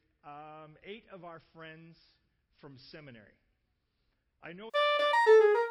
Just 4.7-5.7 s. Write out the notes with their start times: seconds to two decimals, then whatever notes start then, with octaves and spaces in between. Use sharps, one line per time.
4.74 D5
4.99 D5
5.13 A#5
5.26 A4
5.40 G#4
5.54 A#4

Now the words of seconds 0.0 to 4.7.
um, eight of our friends from seminary. I know